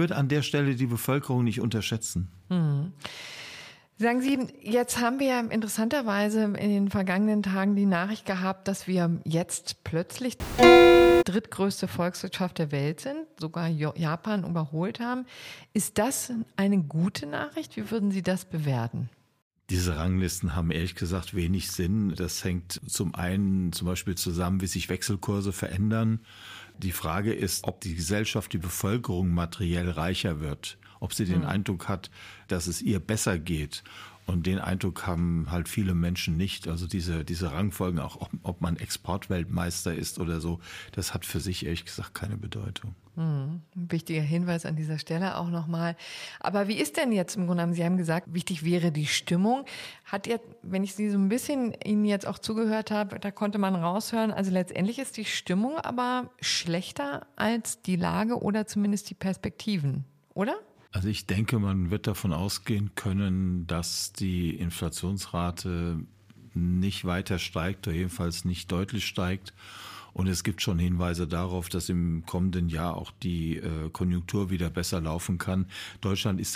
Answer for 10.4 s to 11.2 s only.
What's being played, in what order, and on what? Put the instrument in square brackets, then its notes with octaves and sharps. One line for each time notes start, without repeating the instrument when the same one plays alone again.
[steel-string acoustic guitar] B3 F4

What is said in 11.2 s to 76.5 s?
drittgrößte Volkswirtschaft der Welt sind, sogar Japan überholt haben. Ist das eine gute Nachricht? Wie würden Sie das bewerten? Diese Ranglisten haben ehrlich gesagt wenig Sinn. Das hängt zum einen zum Beispiel zusammen, wie sich Wechselkurse verändern. Die Frage ist, ob die Gesellschaft, die Bevölkerung materiell reicher wird, ob sie den hm. Eindruck hat, dass es ihr besser geht und den Eindruck haben halt viele Menschen nicht. Also diese, diese Rangfolgen, auch ob, ob man Exportweltmeister ist oder so, das hat für sich ehrlich gesagt keine Bedeutung. Hm, wichtiger Hinweis an dieser Stelle auch nochmal. Aber wie ist denn jetzt im Grunde genommen, Sie haben gesagt, wichtig wäre die Stimmung. Hat jetzt, wenn ich Sie so ein bisschen Ihnen jetzt auch zugehört habe, da konnte man raushören, also letztendlich ist die Stimmung aber schlechter als die Lage oder zumindest die Perspektiven, oder? Also ich denke, man wird davon ausgehen können, dass die Inflationsrate nicht weiter steigt oder jedenfalls nicht deutlich steigt und es gibt schon Hinweise darauf, dass im kommenden Jahr auch die äh, Konjunktur wieder besser laufen kann. Deutschland ist